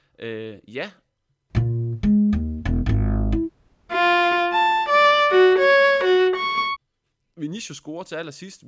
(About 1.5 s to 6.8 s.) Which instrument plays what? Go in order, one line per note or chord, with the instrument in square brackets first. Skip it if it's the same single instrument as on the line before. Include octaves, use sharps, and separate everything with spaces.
[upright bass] A#2 F4
G#3
D#2
E1
G#1 F4
E4
[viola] F4
A5
D5
F#4
C#5
F#4
C#6